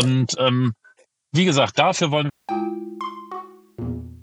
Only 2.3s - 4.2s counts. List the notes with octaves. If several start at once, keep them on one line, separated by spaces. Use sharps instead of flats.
G#3 E4 F4 G5
C6
F#4
E2 A#2